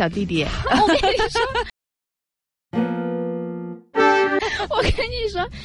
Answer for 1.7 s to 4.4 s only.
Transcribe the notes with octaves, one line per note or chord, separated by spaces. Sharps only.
F3 A#3 B3
D4 G4 A4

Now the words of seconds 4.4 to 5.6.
我跟你说，